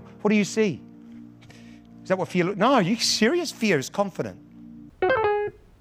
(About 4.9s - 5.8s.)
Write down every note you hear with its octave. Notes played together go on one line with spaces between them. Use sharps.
F#4
C5
A4
G#4